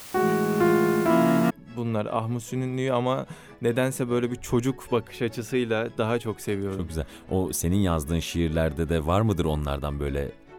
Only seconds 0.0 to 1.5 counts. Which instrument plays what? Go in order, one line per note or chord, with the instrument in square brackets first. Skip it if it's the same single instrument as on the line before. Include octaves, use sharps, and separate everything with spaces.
[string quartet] A2 E3 G#3 [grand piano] F#4
[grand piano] F4
[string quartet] C#3 F3 A#3 [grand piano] E4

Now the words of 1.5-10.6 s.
Bunlar Ahmus Sününlü'yü ama nedense böyle bir çocuk bakış açısıyla daha çok seviyorum. Çok güzel. O senin yazdığın şiirlerde de var mıdır onlardan böyle